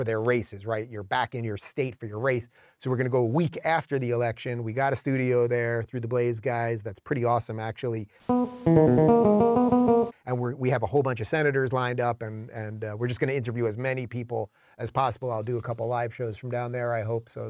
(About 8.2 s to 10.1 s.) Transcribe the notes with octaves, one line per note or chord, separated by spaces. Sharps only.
B3
E3
D#3
B2
D#3
A#3
G#3
A#3
B3
B3
A#3